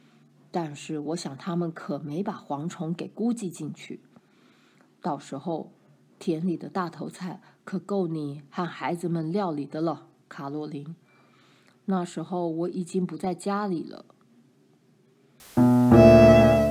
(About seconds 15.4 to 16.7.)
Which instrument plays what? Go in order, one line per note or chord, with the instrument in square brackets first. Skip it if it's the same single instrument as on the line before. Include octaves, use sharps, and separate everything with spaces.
[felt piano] B2
[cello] D2 E5 [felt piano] A#2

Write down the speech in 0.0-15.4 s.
但是我想他们可没把蝗虫给估计进去。到时候田里的大头菜可够你和孩子们料理的了，卡洛琳。”那时候我已经不在家里了。